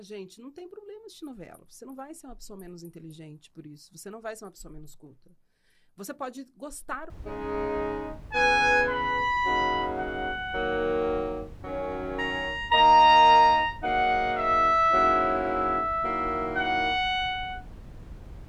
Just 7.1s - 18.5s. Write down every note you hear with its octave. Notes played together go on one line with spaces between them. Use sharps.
C#3 G#3 D#4
C#3 E3 B3 G#5
B5
C#3 F#3 A#3 D#4
F#5
D#3 F#3 A#3
F#2 D#3 F#3 C#4
A#5
D#3 A#3 D#4 A#5
G#2 F#3 A#3 D#4 F#5
E5
G#2 F#3 A#3 C#4 E4
E5
D#3 F#3 A#3 E4
F#5